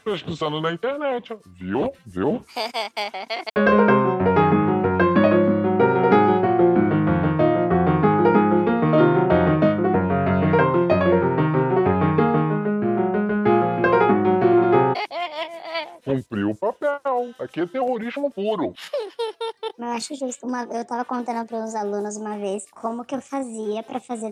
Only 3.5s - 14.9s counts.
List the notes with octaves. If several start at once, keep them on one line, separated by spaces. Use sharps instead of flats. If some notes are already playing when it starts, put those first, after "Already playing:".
G#3 C#5
C5
G#3
A#4
C3 C5
F#3
F#2
A#4
D#3 G#4
G#2 G#4
F#3
F#2 A#4
F3 C5
G#2 C#5
D#5
F3 C#5
G#2
F#3
C3 A#4
F#3
A#4
G#2 G#4
F#3
A#2 F#4
F3
G#2
D#3
F2
D#3
A#2 D#4
F3
F2 F#4
D#3
G#2 G#4
F3
A#4
G#2 G#4
F3
A#3
D#3
D#4
C3 F4
F#3
F2 D#4
D#3
G#2 D#4
F3
F#4
F#2 A#4
C#3
F#2
D#3
A#4
C3 C5
F3
F#2 D#5
C#5
F3
A#4
C3
D#3
C3
F#3
F#4
F#2 G#4
D#3
A#3 G#4
D#3
G#3
G#3
A#2
F#3
G#3
G#3
A#2 G#4
F3
A#2
C5
F#3 A#4
G#4
G#2 F#4
F#3
A#2 F#4
F4
F#3
F4
C3 G#4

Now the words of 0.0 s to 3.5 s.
Pesquisando na internet. Viu? Viu?